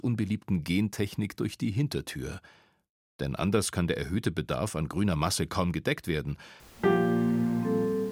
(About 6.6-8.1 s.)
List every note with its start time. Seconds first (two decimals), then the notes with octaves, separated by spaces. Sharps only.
6.83 A#2 F3 G4
7.61 G3 C4 A4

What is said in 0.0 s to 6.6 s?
unbeliebten Gentechnik durch die Hintertür. Denn anders kann der erhöhte Bedarf an grüner Masse kaum gedeckt werden,